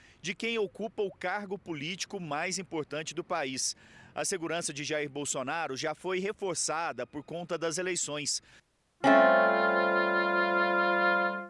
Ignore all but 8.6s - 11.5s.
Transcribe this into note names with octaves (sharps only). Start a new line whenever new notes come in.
F3 G3 A3 C4 C#4 F4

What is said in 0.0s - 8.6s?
de quem ocupa o cargo político mais importante do país. A segurança de Jair Bolsonaro já foi reforçada por conta das eleições.